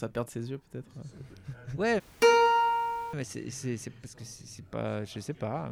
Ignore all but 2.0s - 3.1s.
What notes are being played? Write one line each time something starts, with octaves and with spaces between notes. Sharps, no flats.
A#4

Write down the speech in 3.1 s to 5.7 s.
mais c'est parce que c'est pas, je sais pas,